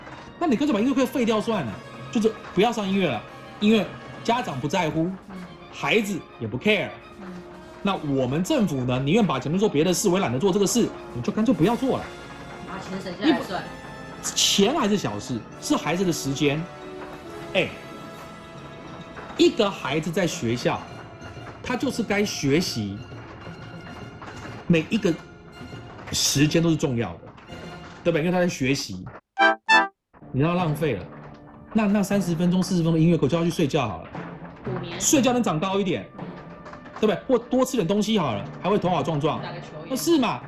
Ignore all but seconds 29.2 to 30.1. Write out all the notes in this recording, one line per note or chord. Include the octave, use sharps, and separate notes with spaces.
A3 E4 G4 G5
G3 B3 E4 G4 A5